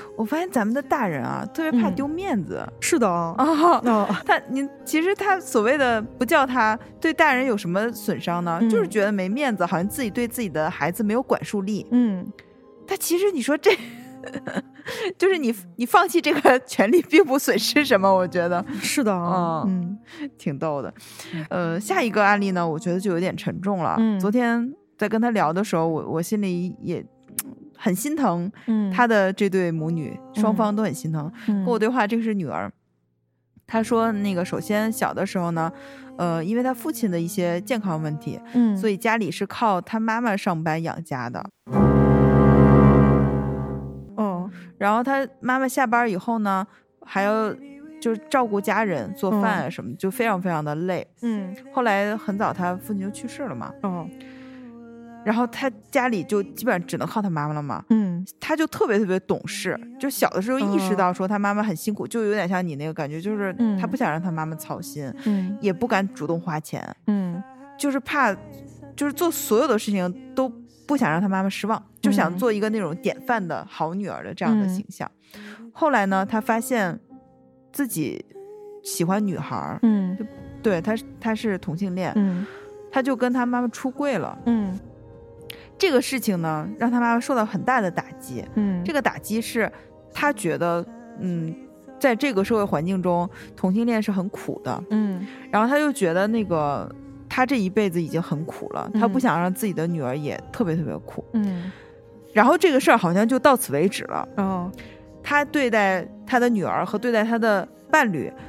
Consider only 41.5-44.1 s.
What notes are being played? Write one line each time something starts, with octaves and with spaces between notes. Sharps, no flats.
C#2 C3